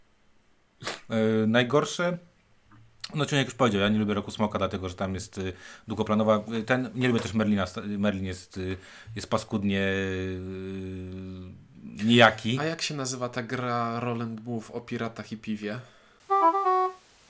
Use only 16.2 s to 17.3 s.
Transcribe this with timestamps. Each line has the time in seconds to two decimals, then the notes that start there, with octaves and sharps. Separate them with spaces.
16.30 G4
16.41 E4
16.53 G4
16.64 F#4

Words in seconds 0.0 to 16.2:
Yy, najgorsze. No, czy jak już powiedział, ja nie lubię Roku Smoka, dlatego że tam jest y, długoplanowa. y, Ten, nie lubię też Merlina. Merlin jest, y, jest paskudnie y, nijaki. A jak się nazywa ta gra Roland Move o piratach i piwie?